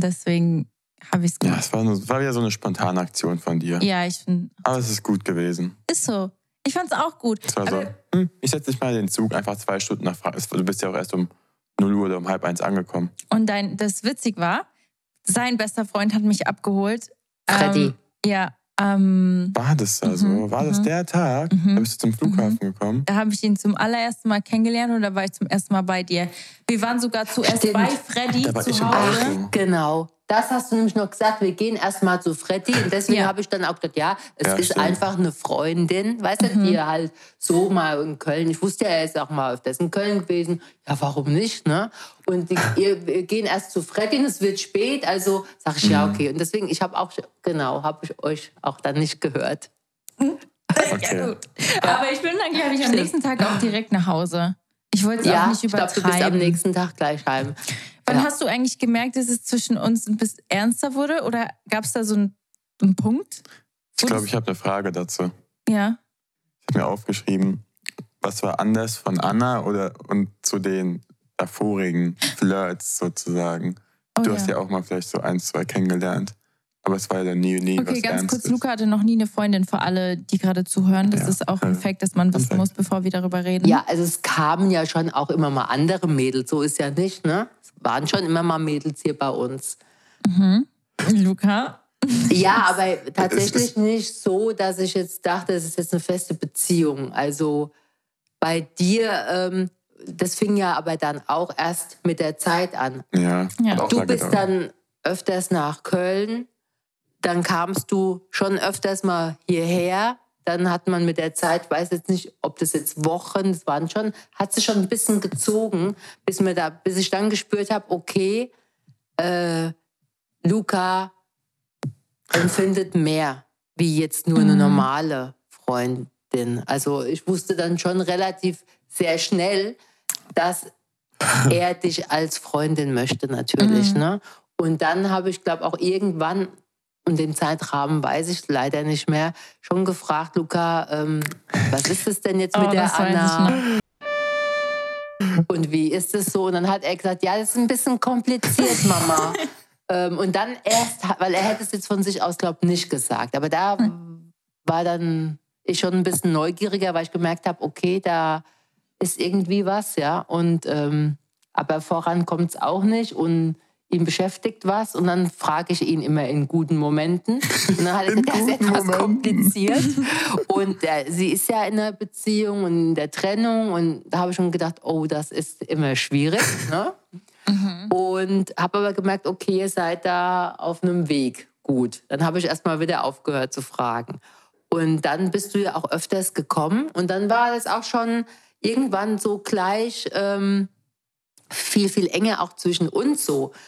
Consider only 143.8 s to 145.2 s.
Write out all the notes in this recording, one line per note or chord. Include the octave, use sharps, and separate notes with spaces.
D5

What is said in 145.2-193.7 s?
Und wie ist es so? Und dann hat er gesagt, ja, das ist ein bisschen kompliziert, Mama. ähm, und dann erst, weil er hätte es jetzt von sich aus, glaube ich, nicht gesagt. Aber da war dann ich schon ein bisschen neugieriger, weil ich gemerkt habe, okay, da ist irgendwie was, ja. Und ähm, aber voran kommt es auch nicht und ihn beschäftigt was und dann frage ich ihn immer in guten Momenten. Und dann hat er gesagt, das ist etwas Momenten. kompliziert. Und äh, sie ist ja in einer Beziehung und in der Trennung und da habe ich schon gedacht, oh, das ist immer schwierig. Ne? Und habe aber gemerkt, okay, ihr seid da auf einem Weg. Gut. Dann habe ich erstmal wieder aufgehört zu fragen. Und dann bist du ja auch öfters gekommen. Und dann war es auch schon irgendwann so gleich ähm, viel, viel enger auch zwischen uns so.